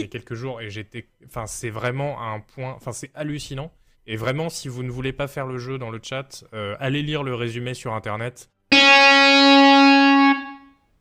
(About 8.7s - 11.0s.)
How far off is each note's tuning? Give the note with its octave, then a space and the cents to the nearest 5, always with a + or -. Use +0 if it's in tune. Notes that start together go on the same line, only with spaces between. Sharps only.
C#4 -5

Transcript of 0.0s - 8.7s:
il y a quelques jours et j'étais enfin c'est vraiment un point enfin c'est hallucinant et vraiment si vous ne voulez pas faire le jeu dans le chat euh, allez lire le résumé sur internet